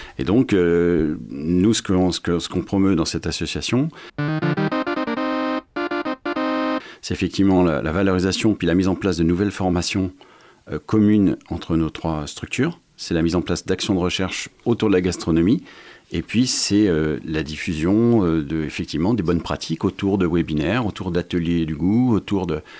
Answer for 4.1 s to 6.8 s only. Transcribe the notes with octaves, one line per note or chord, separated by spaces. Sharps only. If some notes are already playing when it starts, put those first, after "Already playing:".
D3
D#3
D3 F3
D#3 G3
C4 D#4
D4 F4
C4 D#4
A#3 D4
C4 D#4
D4 F4
D4 F4
C4 D#4
D4 F4
C4 D#4